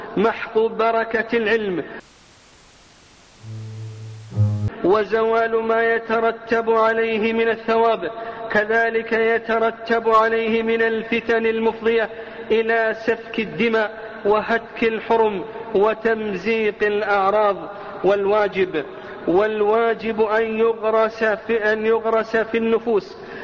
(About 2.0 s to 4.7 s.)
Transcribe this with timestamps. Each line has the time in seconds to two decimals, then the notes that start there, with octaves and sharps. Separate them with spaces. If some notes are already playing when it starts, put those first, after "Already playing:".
3.39 A2
4.31 G#2